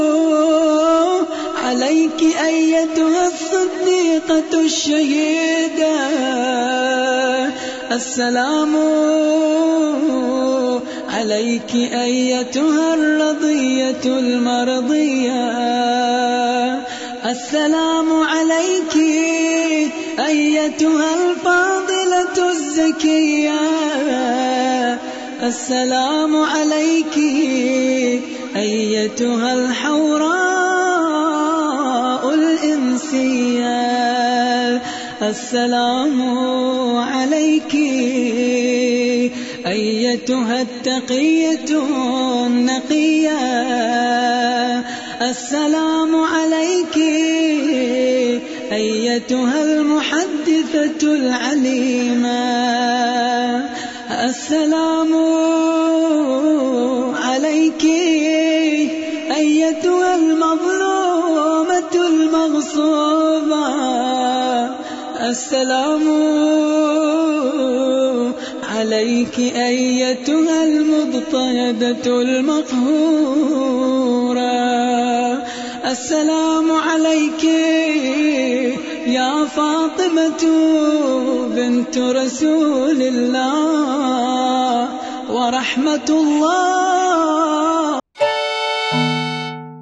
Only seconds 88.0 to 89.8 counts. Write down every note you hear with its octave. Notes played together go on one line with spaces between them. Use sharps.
A4 D5 F#5 A5 A#5
D#3 B3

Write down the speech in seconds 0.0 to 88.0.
عليك أيتها الصديقة الشهيدة. السلام عليك أيتها الرضية المرضية. السلام عليك أيتها الفاضلة الزكية. السلام عليك أيتها الحوراء الإنسية. السلام عليك. أيتها التقية النقية. السلام عليك. أيتها المحدثة العليمة. السلام عليك. السلام عليك أيتها المضطهدة المقهورة. السلام عليك يا فاطمة بنت رسول الله ورحمة الله